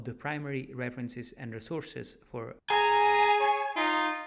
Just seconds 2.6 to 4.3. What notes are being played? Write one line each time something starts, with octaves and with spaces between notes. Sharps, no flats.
G#4 G#5 A#5
C#5
D#4 F4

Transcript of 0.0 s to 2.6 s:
the primary references and resources for